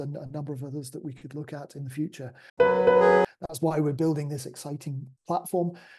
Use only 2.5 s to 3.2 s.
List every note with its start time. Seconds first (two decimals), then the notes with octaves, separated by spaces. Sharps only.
2.60 F#3 B4
2.87 B4
3.00 G#4